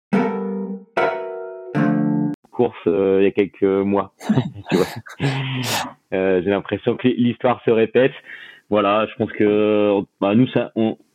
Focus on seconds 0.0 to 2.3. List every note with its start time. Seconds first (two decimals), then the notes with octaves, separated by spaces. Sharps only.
0.13 G3 B3 A4 A#4
0.97 F#4 A#4 B4 E5 F#5
1.75 D3 F3 A3